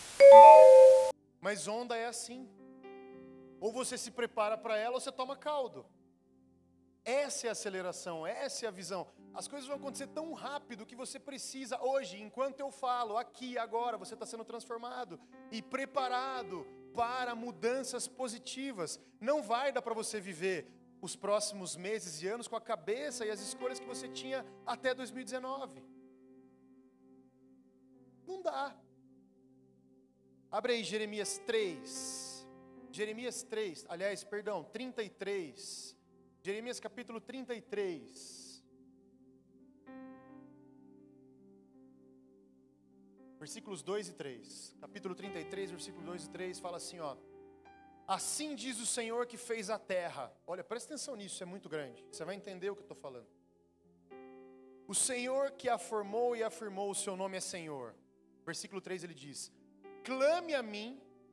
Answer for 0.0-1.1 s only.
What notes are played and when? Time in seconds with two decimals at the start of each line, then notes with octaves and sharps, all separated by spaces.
0.20 C#5
0.32 A5
0.43 D#5
0.55 C5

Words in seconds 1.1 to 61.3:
Mas onda é assim. Ou você se prepara para ela ou você toma caldo. Essa é a aceleração, essa é a visão. As coisas vão acontecer tão rápido que você precisa, hoje, enquanto eu falo, aqui, agora, você está sendo transformado e preparado para mudanças positivas. Não vai dar para você viver os próximos meses e anos com a cabeça e as escolhas que você tinha até 2019. Não dá. Abre aí Jeremias 3. Jeremias 3, aliás, perdão, 33. Jeremias capítulo 33. Versículos 2 e 3. Capítulo 33, versículo 2 e 3 fala assim, ó: Assim diz o Senhor que fez a terra. Olha, presta atenção nisso, é muito grande. Você vai entender o que eu estou falando. O Senhor que a formou e afirmou o seu nome é Senhor. Versículo 3 ele diz: Clame a mim,